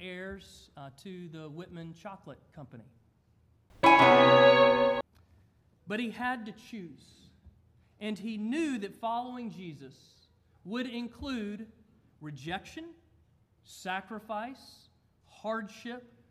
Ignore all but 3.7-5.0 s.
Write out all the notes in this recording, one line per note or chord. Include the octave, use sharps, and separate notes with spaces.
E4 C#5 G#5
C3 B3